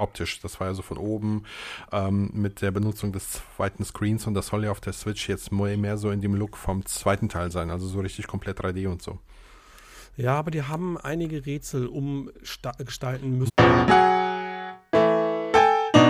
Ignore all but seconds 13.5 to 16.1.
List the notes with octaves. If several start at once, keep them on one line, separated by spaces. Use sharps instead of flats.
A1 E2 B2 F3
F#3 G#4 F#5
E3 A3
A4 G5 G#5
B2 D4 D#4